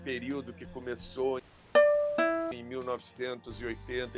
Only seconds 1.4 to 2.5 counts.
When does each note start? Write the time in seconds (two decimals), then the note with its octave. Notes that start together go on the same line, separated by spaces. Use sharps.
1.75 D5
2.18 E4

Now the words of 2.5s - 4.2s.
em 1980